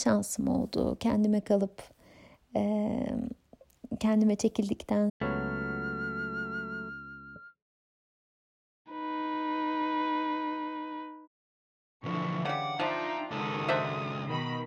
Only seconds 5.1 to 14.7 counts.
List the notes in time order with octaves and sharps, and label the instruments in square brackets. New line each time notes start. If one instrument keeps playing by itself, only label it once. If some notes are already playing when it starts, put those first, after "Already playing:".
[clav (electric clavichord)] C#2 B3 C#5 [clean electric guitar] F#3 A3 [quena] F6
[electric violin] D#4 B4
[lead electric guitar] B1 F3 [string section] D3 E3 [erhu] C#6
[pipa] C#3 G3 [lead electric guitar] F#5 [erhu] D6
[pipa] F3 D4 [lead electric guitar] D#4 [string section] F4 G5 A#5 [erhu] E5
[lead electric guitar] C#2 A4 [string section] G#2 D#3 G#3 [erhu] D#6
[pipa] D4 C5 E5
[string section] B2 D#3 B5